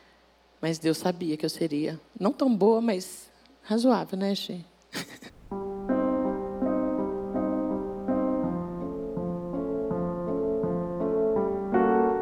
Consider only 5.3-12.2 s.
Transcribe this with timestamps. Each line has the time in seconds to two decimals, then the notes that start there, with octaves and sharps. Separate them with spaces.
5.51 G3
5.89 C4 D#4
6.25 G3
6.62 C4 D#4
6.98 G3
7.34 C4 D#4
7.71 G3
8.08 C4 D#4
8.43 F3
8.81 A3 C#4
9.17 F3
9.53 A3 C#4
9.91 F3
10.27 A3 C#4
10.63 F3
11.00 A3 C#4
11.36 G3
11.72 A#3 C#4 F#4 A4